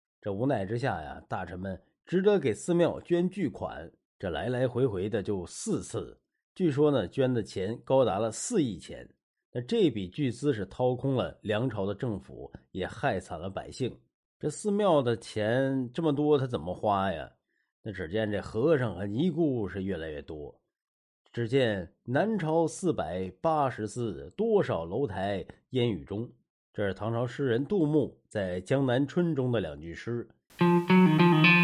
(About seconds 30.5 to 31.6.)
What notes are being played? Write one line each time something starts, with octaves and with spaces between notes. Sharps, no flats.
F3
F#3
D#3
F3
D#3
F3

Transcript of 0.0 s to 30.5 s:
这无奈之下呀，大臣们只得给寺庙捐巨款。这来来回回的就四次，据说呢，捐的钱高达了四亿钱。那这笔巨资是掏空了梁朝的政府，也害惨了百姓。这寺庙的钱这么多，他怎么花呀？那只见这和尚和尼姑是越来越多。只见南朝四百八十寺，多少楼台烟雨中。这是唐朝诗人杜牧在《江南春》中的两句诗，